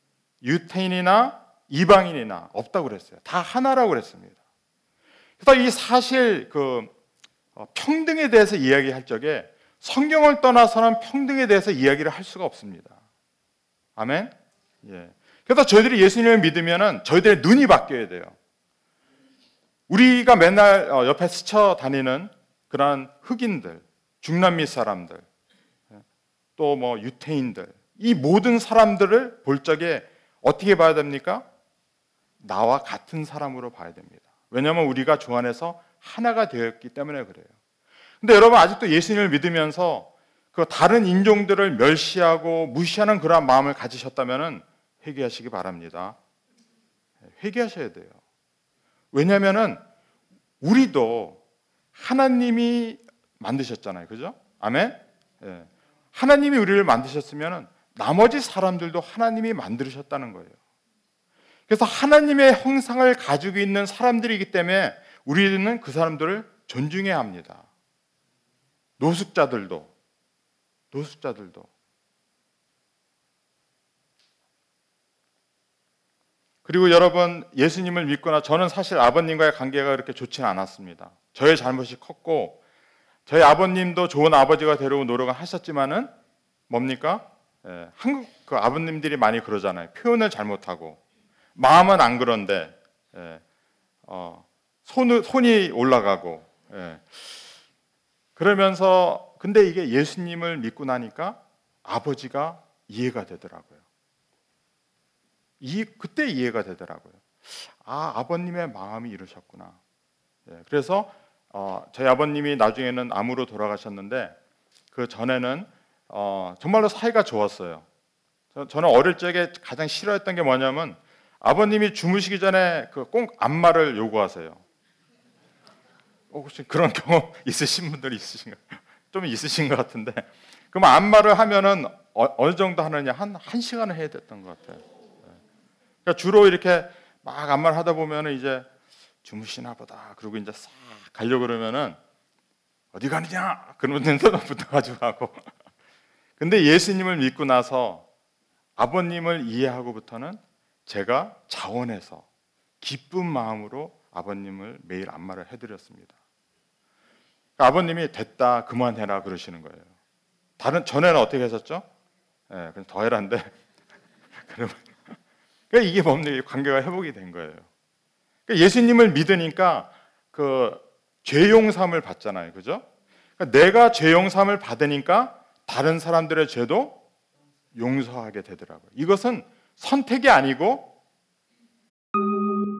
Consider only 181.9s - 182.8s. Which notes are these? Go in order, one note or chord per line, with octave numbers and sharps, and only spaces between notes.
G#3 G4 D#6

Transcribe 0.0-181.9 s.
유태인이나 이방인이나 없다고 그랬어요. 다 하나라고 그랬습니다. 그래서 이 사실 그 어, 평등에 대해서 이야기할 적에 성경을 떠나서는 평등에 대해서 이야기를 할 수가 없습니다. 아멘. 예. 그래서 저희들이 예수님을 믿으면은 저희들의 눈이 바뀌어야 돼요. 우리가 맨날 어, 옆에 스쳐 다니는 그러한 흑인들, 중남미 사람들, 예, 또뭐 유태인들, 이 모든 사람들을 볼 적에 어떻게 봐야 됩니까? 나와 같은 사람으로 봐야 됩니다. 왜냐하면 우리가 주 안에서 하나가 되었기 때문에 그래요. 근데 여러분 아직도 예수님을 믿으면서 그 다른 인종들을 멸시하고 무시하는 그러한 마음을 가지셨다면 회개하시기 바랍니다. 회개하셔야 돼요. 왜냐하면은 우리도 하나님이 만드셨잖아요, 그죠? 아멘. 예. 하나님이 우리를 만드셨으면은 나머지 사람들도 하나님이 만드셨다는 거예요. 그래서 하나님의 형상을 가지고 있는 사람들이기 때문에 우리는 그 사람들을 존중해야 합니다. 노숙자들도, 노숙자들도. 그리고 여러분, 예수님을 믿거나 저는 사실 아버님과의 관계가 그렇게 좋지는 않았습니다. 저의 잘못이 컸고, 저희 아버님도 좋은 아버지가 되려고 노력을 하셨지만은 뭡니까? 예, 한국 그 아버님들이 많이 그러잖아요. 표현을 잘못하고 마음은 안 그런데 예, 어, 손, 손이 올라가고 예. 그러면서 근데 이게 예수님을 믿고 나니까 아버지가 이해가 되더라고요. 이 그때 이해가 되더라고요. 아 아버님의 마음이 이러셨구나. 예, 그래서 어, 저희 아버님이 나중에는 암으로 돌아가셨는데 그 전에는 어, 정말로 사이가 좋았어요. 저, 는 어릴 적에 가장 싫어했던 게 뭐냐면 아버님이 주무시기 전에 그꼭 안마를 요구하세요. 어, 혹시 그런 경험 있으신 분들 있으신가요? 좀 있으신 것 같은데. 그럼 안마를 하면은 어, 느 정도 하느냐 한한 시간을 해야 됐던 것 같아요. 네. 그러니까 주로 이렇게 막 안마를 하다 보면은 이제 주무시나 보다. 그리고 이제 싹 가려 고 그러면은 어디 가느냐? 그러면 눈썹 붙어가지고 하고. 근데 예수님을 믿고 나서 아버님을 이해하고부터는 제가 자원해서 기쁜 마음으로 아버님을 매일 안마를 해드렸습니다. 아버님이 됐다 그만해라 그러시는 거예요. 다른 전에는 어떻게 하셨죠? 예, 네, 그럼 더 해라는데 그러면 그러니까 이게 뭡니까 관계가 회복이 된 거예요. 그러니까 예수님을 믿으니까 그 죄용삼을 받잖아요, 그죠? 그러니까 내가 죄용삼을 받으니까 다른 사람들의 죄도 용서하게 되더라고요. 이것은 선택이 아니고